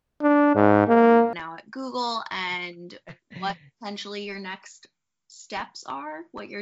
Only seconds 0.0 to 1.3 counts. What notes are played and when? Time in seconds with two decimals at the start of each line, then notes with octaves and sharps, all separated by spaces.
0.22 D4
0.55 G#2
0.88 A#3